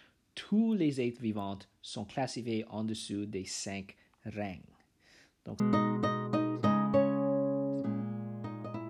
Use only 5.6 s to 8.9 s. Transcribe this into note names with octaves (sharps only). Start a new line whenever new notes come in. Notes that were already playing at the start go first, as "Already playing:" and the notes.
Already playing: B2 G#3
D#4 D#5
D#4 D#5
D#4 D#5
C#3 G#3 D#4 D#5
C#4 C#5
A#2 G#3
D#4 D#5
D#5
E4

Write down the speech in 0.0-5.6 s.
Tous les êtres vivants sont classifiés en dessous des cinq règnes. Donc,